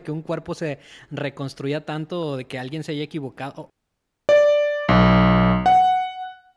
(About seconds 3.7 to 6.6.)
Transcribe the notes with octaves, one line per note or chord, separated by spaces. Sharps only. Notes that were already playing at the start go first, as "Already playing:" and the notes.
D5
B1
F#5